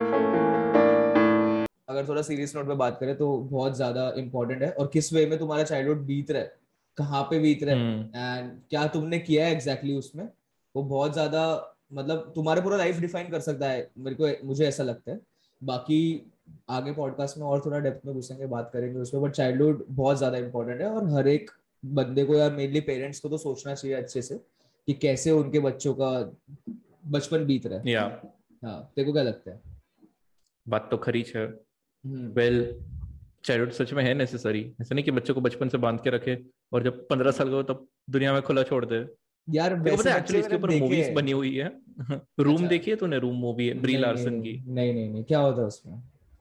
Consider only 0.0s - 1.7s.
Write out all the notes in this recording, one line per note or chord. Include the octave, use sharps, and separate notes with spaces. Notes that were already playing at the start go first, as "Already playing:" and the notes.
Already playing: A2 A#3
A3 C#4
E3 A#3
A#3
A2 A#3 D4
A2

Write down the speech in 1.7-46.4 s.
अगर थोड़ा सीरियस नोट पे बात करें तो बहुत ज़्यादा इंपॉर्टेंट है। और किस वे में तुम्हारा चाइल्डहुड बीत रहा है? कहाँ पे बीत रहा है। And hmm. क्या तुमने किया है एग्जैक्टली exactly उसमें? वो बहुत ज़्यादा मतलब तुम्हारे पूरा लाइफ डिफाइन कर सकता है। मेरे को मुझे ऐसा लगता है। बाकी आगे पॉडकास्ट में और थोड़ा डेप्थ में घुसेंगे बात करेंगे उसमें। बट चाइल्डहुड बहुत ज़्यादा इंपॉर्टेंट है। और हर एक बंदे को या मेनली पेरेंट्स को तो सोचना चाहिए अच्छे से कि कैसे उनके बच्चों का बचपन बीत रहा है। या। हाँ तेरे को क्या लगता है? बात तो खरीच है वेल चाइल्डहुड सच में है नेसेसरी ऐसा नहीं कि बच्चों को बचपन से बाँध के रखे और जब पंद्रह साल का हो तब दुनिया में खुला छोड़ दे। यार वैसे एक्चुअली इसके ऊपर मूवीज़ बनी हुई है। रूम अच्छा। देखी है तूने? रूम मूवी है ब्री लार्सन की। नहीं नहीं नहीं क्या होता है उसमें?